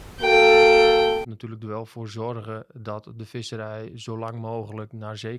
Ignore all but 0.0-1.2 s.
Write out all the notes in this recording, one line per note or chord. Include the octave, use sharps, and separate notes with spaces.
A#3 F#4 A4 G5